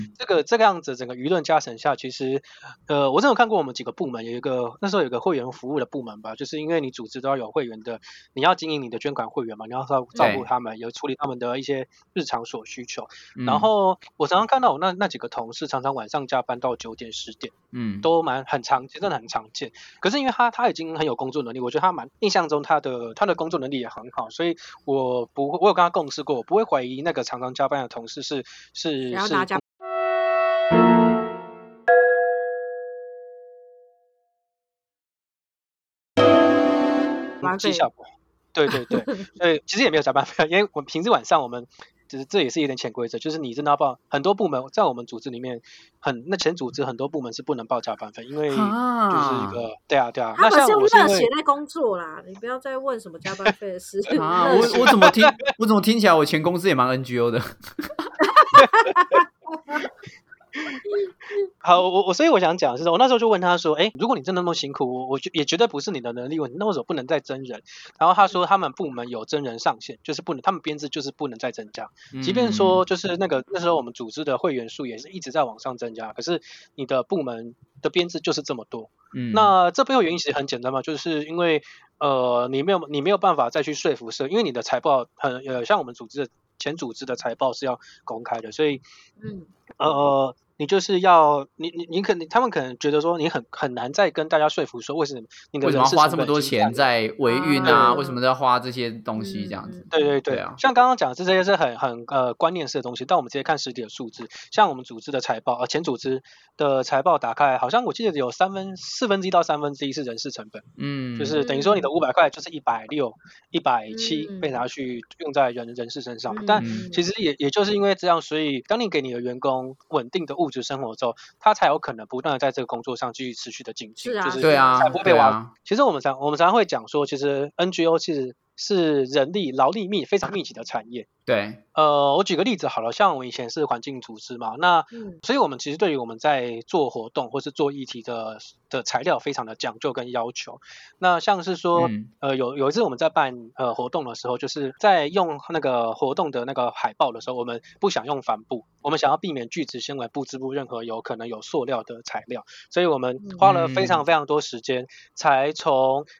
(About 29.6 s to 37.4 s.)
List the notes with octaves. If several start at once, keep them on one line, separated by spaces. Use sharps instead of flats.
F#4 E5
F3 A#3 A4
B4 F5 G#6
C4 D4 E4 F#4 B4 C#5 D#5